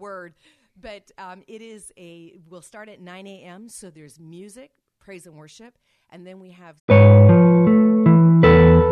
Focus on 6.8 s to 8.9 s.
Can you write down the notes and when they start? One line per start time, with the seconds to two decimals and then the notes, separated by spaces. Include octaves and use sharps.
6.90 G#2 B4 C#5
7.29 F3
7.67 A3
8.06 E3
8.43 E2 A4 B4